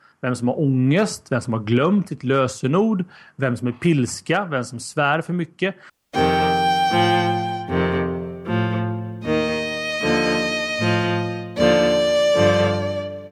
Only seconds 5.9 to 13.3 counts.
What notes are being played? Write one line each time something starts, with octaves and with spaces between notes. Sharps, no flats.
F2 C3 D#3 G5
A2 F3
F2 C3 D#3
A2 F3
D#2 D#3 D#5
D#2 D3 F3
A2 F3
D#2 D3 F3 D5
G2 D3 F3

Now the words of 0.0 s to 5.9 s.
vem som har ångest, vem som har glömt sitt lösenord, vem som är pilska, vem som svär för mycket.